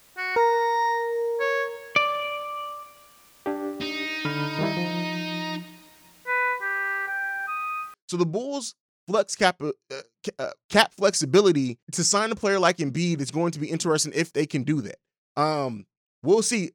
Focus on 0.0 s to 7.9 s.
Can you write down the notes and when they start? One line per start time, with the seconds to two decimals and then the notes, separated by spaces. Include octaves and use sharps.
0.17 F#4
0.36 A#4 A#5
1.40 C#5
1.96 D5
3.46 D4 G4
3.81 D#4
4.25 D3 B5 F6
4.59 D#3 G3 E4
4.77 F3
6.27 B4
6.61 G4
7.07 G5
7.48 D#6